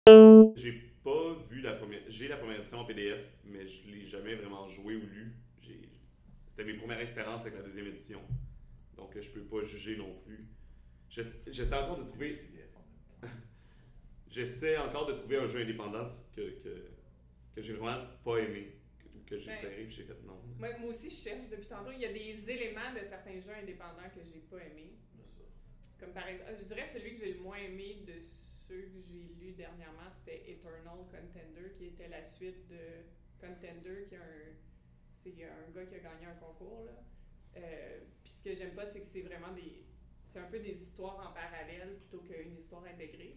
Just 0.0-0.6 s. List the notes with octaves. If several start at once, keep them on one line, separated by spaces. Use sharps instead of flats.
A3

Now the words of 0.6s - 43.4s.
J'ai pas vu la première. J'ai la première édition en PDF, mais je l'ai jamais vraiment joué ou lu. C'était mes premières expériences avec la deuxième édition. Donc je peux pas juger non plus. J'essa- J'essaie encore de trouver. J'essaie encore de trouver un jeu indépendant que, que, que j'ai vraiment pas aimé. Que, que j'ai Ben, serré puis j'ai fait non. Moi, moi aussi, je cherche depuis tantôt. Il y a des éléments de certains jeux indépendants que j'ai pas aimés. Comme par exemple, je dirais celui que j'ai le moins aimé de ceux que j'ai lus dernièrement, c'était Eternal Contender, qui était la suite de Contender, qui est un, c'est un gars qui a gagné un concours. Là. Euh, puis ce que j'aime pas, c'est que c'est vraiment des. C'est un peu des histoires en parallèle plutôt qu'une histoire intégrée.